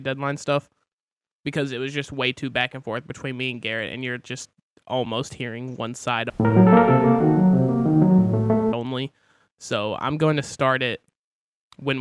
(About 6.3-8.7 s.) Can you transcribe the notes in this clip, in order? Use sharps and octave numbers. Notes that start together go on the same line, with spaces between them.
A2
A#4
F#3
A4
A#3 A#4
C3 A4
A#3
D#3 F#4
F#3
C3
A#3
D#3
F#3
A2
A3
A3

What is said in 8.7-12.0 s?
only. So I'm going to start it when